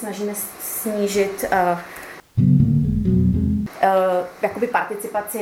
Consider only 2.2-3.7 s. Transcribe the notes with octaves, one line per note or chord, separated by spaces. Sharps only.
A#2 C#3 F#3 B3
A2 D3 A3 A#3
F1 G#3
F2 B2 F#3
E2 C3 G#3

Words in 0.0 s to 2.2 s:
snažíme snížit